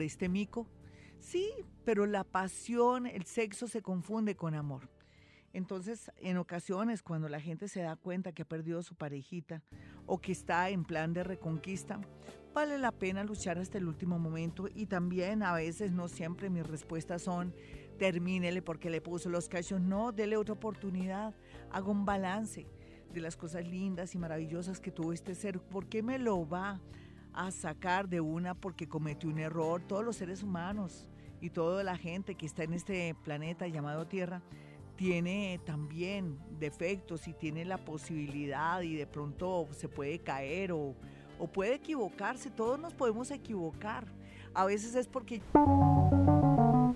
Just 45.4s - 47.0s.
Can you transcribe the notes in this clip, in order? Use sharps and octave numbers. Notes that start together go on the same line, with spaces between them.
D4
F#2 C#4
D3
F#2
F#2 C#4
D3 D4
D3 C#4
D3 A#3
B3